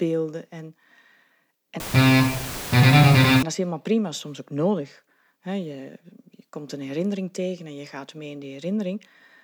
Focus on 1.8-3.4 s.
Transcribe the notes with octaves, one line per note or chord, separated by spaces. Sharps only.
C3
B2
C3
D3
C#3
C3
C3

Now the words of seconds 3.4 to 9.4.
dat is helemaal prima, soms ook nodig. je, je komt een herinnering tegen en je gaat mee in die herinnering.